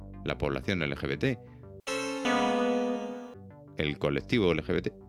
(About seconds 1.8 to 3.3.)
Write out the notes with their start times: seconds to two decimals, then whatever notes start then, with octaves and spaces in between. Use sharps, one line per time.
1.87 C#4 A4 C5
2.25 G#3 A#3 B3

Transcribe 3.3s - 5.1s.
el colectivo LGBT,